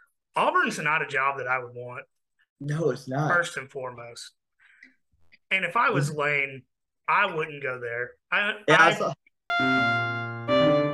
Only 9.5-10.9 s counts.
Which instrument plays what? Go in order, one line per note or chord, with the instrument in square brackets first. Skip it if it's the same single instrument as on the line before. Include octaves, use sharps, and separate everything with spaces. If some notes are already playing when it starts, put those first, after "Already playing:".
Already playing: [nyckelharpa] F5
[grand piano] C3
A#2
[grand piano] C3 [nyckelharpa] D5
[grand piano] D#3
D3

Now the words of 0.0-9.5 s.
Auburn's not a job that I would want, No, it's not. first and foremost. And if I was mm-hmm. Lane, I wouldn't go there. I Yeah, I I, saw,